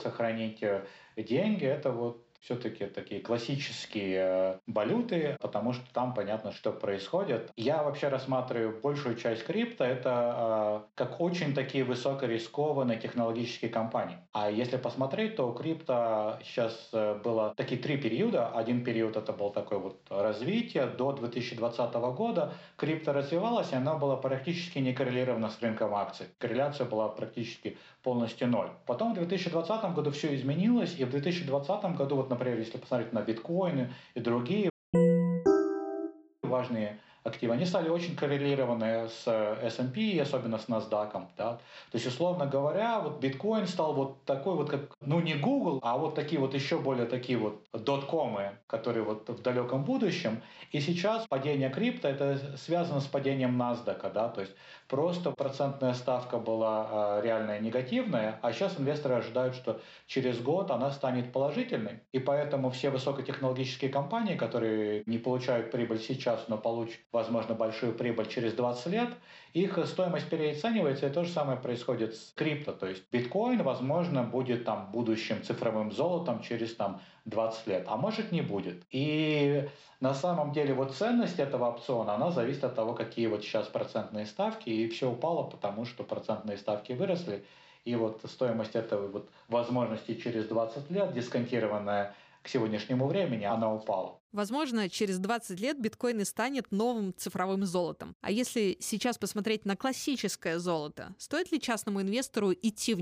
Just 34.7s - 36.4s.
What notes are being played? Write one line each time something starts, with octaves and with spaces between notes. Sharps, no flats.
F3 B4
D#4 E4 G4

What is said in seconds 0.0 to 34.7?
сохранить э, деньги– это вот все-таки такие классические э, валюты, потому что там понятно, что происходит. Я вообще рассматриваю большую часть крипто это э, как очень такие высокорискованные технологические компании. А если посмотреть, то у крипто сейчас э, было такие три периода. Один период это был такой вот развитие. До 2020 года крипто развивалась, и она была практически не коррелирована с рынком акций. Корреляция была практически полностью ноль. Потом в 2020 году все изменилось, и в 2020 году вот например, если посмотреть на биткоины и другие